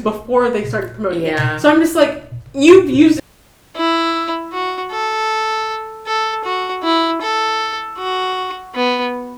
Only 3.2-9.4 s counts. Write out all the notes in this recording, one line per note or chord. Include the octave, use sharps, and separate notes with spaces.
E4
F#4
A4
A4
F#4
E4
A4
F#4
B3